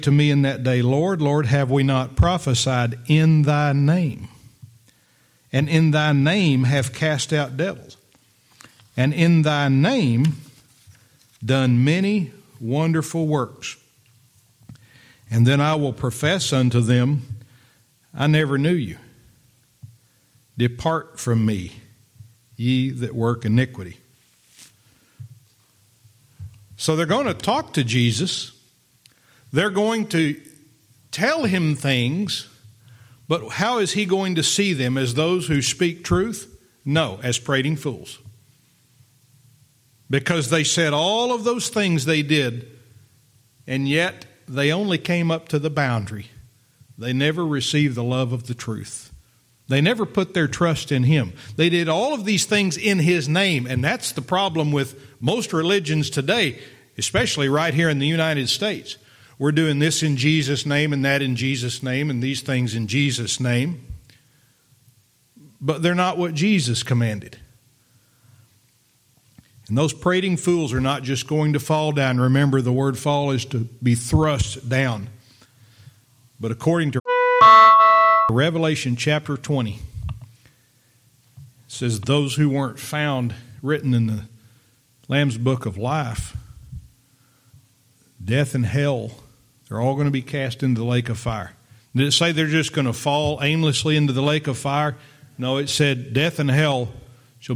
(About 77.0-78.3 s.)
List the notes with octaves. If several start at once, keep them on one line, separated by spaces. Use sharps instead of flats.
B4
E5 C#6
E5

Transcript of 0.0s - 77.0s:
to me in that day, Lord, Lord, have we not prophesied in thy name? and in thy name have cast out devils, and in thy name done many wonderful works. And then I will profess unto them, I never knew you. Depart from me, ye that work iniquity. So they're going to talk to Jesus. They're going to tell him things but how is he going to see them as those who speak truth? No, as prating fools. Because they said all of those things they did, and yet they only came up to the boundary. They never received the love of the truth. They never put their trust in Him. They did all of these things in His name, and that's the problem with most religions today, especially right here in the United States. We're doing this in Jesus' name and that in Jesus' name and these things in Jesus' name. But they're not what Jesus commanded. And those prating fools are not just going to fall down. Remember, the word fall is to be thrust down. But according to